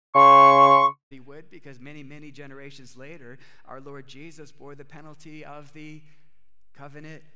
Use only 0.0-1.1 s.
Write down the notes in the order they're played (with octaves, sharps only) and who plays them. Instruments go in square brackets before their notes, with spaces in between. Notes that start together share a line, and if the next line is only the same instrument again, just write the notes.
[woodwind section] C#3 C6 C#6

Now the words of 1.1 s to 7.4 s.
he would, because many, many generations later, our Lord Jesus bore the penalty of the covenant